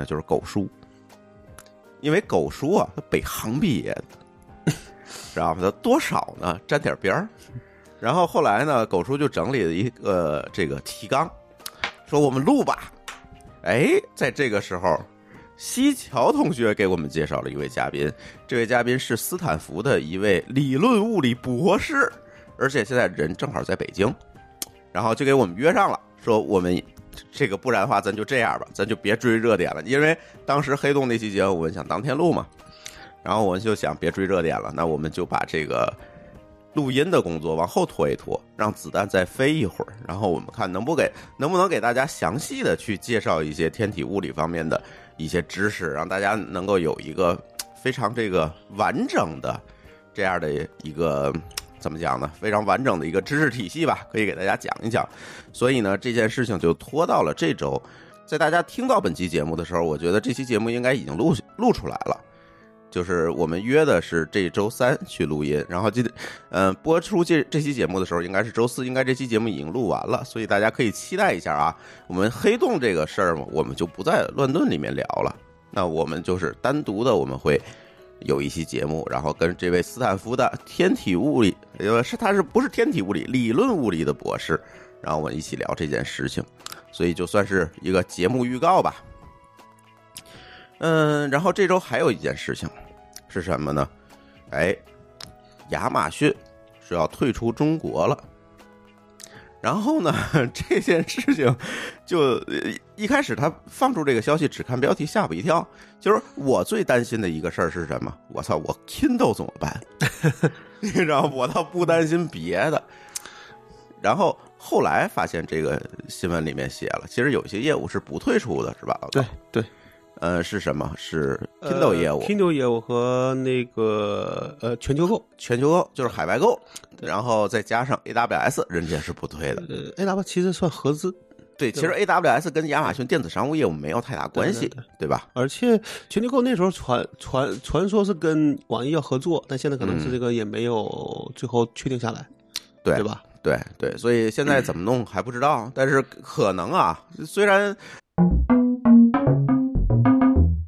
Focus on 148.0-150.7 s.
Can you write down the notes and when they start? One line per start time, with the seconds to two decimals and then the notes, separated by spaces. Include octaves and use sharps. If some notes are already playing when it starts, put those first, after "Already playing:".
148.18 F3
148.31 B1
148.50 B3
148.85 A#3
149.14 C#4
149.27 C#3
149.49 C4
149.75 F1
149.90 A#2
150.05 C4
150.21 C4
150.36 E2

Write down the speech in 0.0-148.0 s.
就是狗叔。因为狗叔啊，他北航毕业的，知道吗？他多少呢？沾点边儿。然后后来呢，狗叔就整理了一个这个提纲。说我们录吧，哎，在这个时候，西桥同学给我们介绍了一位嘉宾，这位嘉宾是斯坦福的一位理论物理博士，而且现在人正好在北京，然后就给我们约上了，说我们这个不然的话，咱就这样吧，咱就别追热点了，因为当时黑洞那期节目我们想当天录嘛，然后我们就想别追热点了，那我们就把这个。录音的工作往后拖一拖，让子弹再飞一会儿，然后我们看能不给能不能给大家详细的去介绍一些天体物理方面的一些知识，让大家能够有一个非常这个完整的这样的一个怎么讲呢？非常完整的一个知识体系吧，可以给大家讲一讲。所以呢，这件事情就拖到了这周。在大家听到本期节目的时候，我觉得这期节目应该已经录录出来了。就是我们约的是这周三去录音，然后记得，嗯，播出这这期节目的时候应该是周四，应该这期节目已经录完了，所以大家可以期待一下啊。我们黑洞这个事儿嘛，我们就不在乱炖里面聊了，那我们就是单独的，我们会有一期节目，然后跟这位斯坦福的天体物理，呃，是他是不是天体物理理论物理的博士，然后我们一起聊这件事情，所以就算是一个节目预告吧。嗯，然后这周还有一件事情。是什么呢？哎，亚马逊是要退出中国了。然后呢，这件事情就一开始他放出这个消息，只看标题吓我一跳。就是我最担心的一个事儿是什么？我操，我 Kindle 怎么办？你知道，我倒不担心别的。然后后来发现这个新闻里面写了，其实有些业务是不退出的，是吧？对对。呃，是什么？是 Kindle 业务，Kindle 业务和那个呃全球购，全球购就是海外购，然后再加上 AWS，人家是不退的。呃，AWS 其实算合资，对，其实 AWS 跟亚马逊电子商务业务没有太大关系，对吧？而且全球购那时候传传传说是跟网易要合作，但现在可能是这个也没有最后确定下来，对对吧？对对，所以现在怎么弄还不知道，但是可能啊，虽然